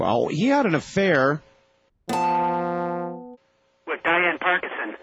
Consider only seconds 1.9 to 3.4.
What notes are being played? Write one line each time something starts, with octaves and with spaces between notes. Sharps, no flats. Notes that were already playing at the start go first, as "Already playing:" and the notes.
F3 B3 A5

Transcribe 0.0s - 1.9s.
Oh, he had an affair.